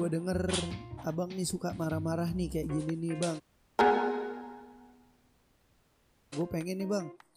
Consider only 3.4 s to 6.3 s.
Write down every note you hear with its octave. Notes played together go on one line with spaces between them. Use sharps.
B3 G#4 A#4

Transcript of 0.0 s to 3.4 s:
denger abang nih suka marah-marah nih kayak gini nih bang.